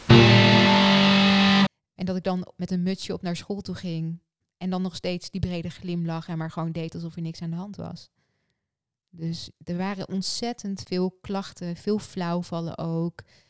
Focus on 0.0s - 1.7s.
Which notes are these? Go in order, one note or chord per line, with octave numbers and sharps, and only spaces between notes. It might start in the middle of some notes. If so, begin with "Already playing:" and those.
A#2 G3 A4